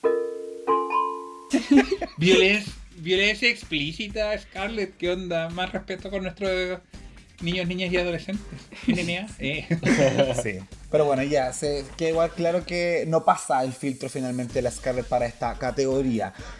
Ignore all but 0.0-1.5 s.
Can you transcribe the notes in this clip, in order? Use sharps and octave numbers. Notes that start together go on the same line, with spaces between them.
C#4 F4 A4 A#4 D#5
C#4 F4 A4 G#5 C6
A5 B5 C6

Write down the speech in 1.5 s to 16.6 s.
Violencia, violencia explícita, Scarlett, ¿qué onda? Más respeto con nuestros niños, niñas y adolescentes. NNA. Eh. sí. Pero bueno, ya, se queda igual claro que no pasa el filtro finalmente de la Scarlett para esta categoría.